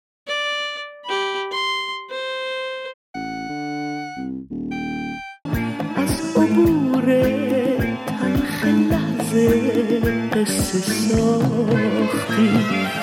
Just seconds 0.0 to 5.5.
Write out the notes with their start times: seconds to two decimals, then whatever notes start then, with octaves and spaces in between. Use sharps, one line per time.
0.27 D5
1.05 G4 B5
1.52 C6
2.10 C5
3.15 A1 F#5
3.49 D3
4.17 C2
4.50 D#1
4.72 G5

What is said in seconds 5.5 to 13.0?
از عبور تلخ لحظه قصه ساختی.